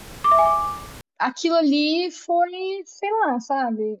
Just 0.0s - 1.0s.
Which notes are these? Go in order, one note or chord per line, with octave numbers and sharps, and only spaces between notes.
D6
E5
G#5
D6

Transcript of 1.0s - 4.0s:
aquilo ali foi, sei lá, sabe?